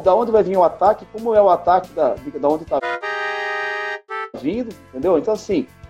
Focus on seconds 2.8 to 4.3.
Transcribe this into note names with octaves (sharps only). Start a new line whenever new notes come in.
F4 B4 D#5 F5
G4 G#4 D#5 G5 A#5
G4 A4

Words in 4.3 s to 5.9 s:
vindo, entendeu? Então, assim,